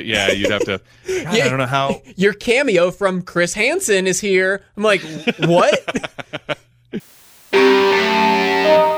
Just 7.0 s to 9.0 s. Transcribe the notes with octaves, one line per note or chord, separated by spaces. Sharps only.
G2 C4 G4 A#5 C#6
F#2 A3 A5
D#4 D#5